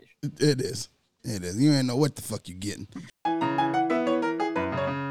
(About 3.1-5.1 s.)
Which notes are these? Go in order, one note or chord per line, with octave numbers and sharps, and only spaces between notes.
E3 G#5
C#3 A#5
E3 G#5
E3 F#5
B3 E5
E3 C#5
E3 A#4
E3 G#4
F#2 B4
C#3
C#5
C#3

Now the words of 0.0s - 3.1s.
It is. It is. You ain't know what the fuck you getting.